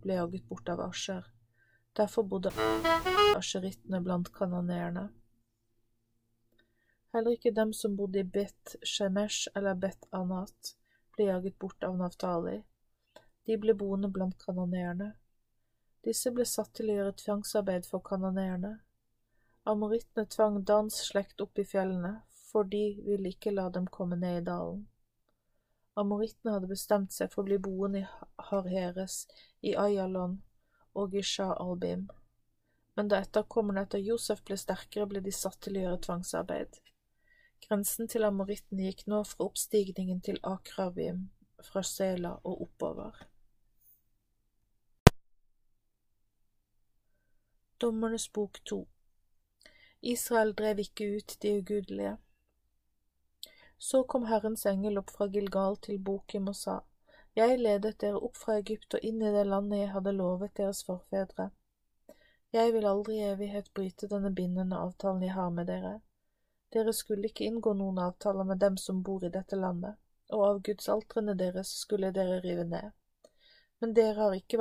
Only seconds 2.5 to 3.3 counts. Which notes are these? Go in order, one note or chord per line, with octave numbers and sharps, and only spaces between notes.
A2
E4
F#4
G#4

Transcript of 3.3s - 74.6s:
asjerittene blant kanoneerne. Heller ikke dem som bodde i Bet Shemesh eller Bet Anat, ble jaget bort av Naftali. De ble boende blant kanoneerne. Disse ble satt til å gjøre tvangsarbeid for kanoneerne. Amorittene tvang Dans slekt opp i fjellene, for de ville ikke la dem komme ned i dalen. Amorittene hadde bestemt seg for å bli boende i Harheres, i Ayalon og i Shah Albim. Men da etterkommerne etter Josef ble sterkere, ble de satt til å gjøre tvangsarbeid. Grensen til amorittene gikk nå fra oppstigningen til Akrabim, fra Sela og oppover. Dommernes bok to Israel drev ikke ut de ugudelige. Så kom Herrens engel opp fra Gilgal til Bokim og sa, Jeg ledet dere opp fra Egypt og inn i det landet jeg hadde lovet deres forfedre. Jeg vil aldri i evighet bryte denne bindende avtalen jeg har med dere. Dere skulle ikke inngå noen avtaler med dem som bor i dette landet, og av gudsaltrene deres skulle dere rive ned. Men dere har ikke